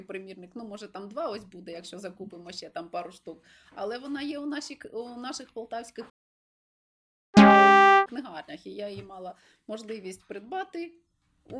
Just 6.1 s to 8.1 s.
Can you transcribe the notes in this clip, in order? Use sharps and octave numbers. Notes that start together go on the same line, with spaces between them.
G#3 C#4 G4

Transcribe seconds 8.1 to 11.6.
книгарнях, і я її мала можливість придбати. У